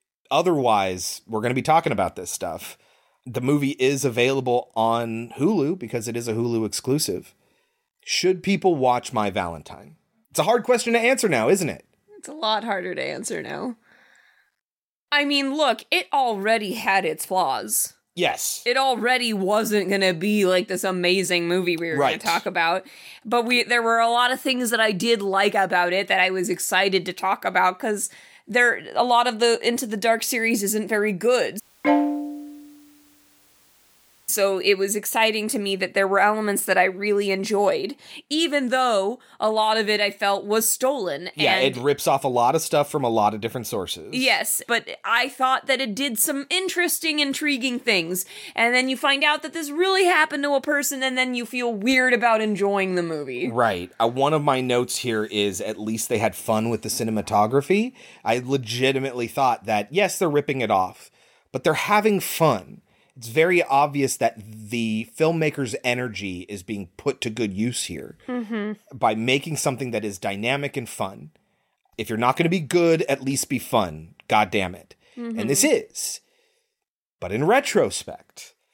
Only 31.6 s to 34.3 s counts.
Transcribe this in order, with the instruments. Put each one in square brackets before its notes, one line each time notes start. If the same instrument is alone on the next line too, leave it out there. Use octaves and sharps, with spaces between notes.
[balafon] D4 C5 D5 F5 A5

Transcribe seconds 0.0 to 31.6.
Otherwise, we're going to be talking about this stuff. The movie is available on Hulu because it is a Hulu exclusive. Should people watch My Valentine? It's a hard question to answer now, isn't it? It's a lot harder to answer now. I mean, look, it already had its flaws. Yes. It already wasn't going to be like this amazing movie we were going to talk about, but we there were a lot of things that I did like about it that I was excited to talk about cuz there a lot of the Into the Dark series isn't very good.